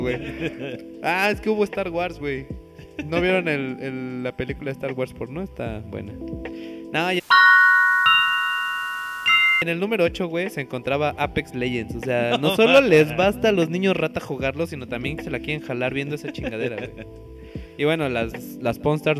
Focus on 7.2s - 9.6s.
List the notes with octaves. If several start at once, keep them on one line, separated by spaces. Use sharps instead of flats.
B5 C#6 F6 F#6 A#6
E6 F7
E6 C7 F7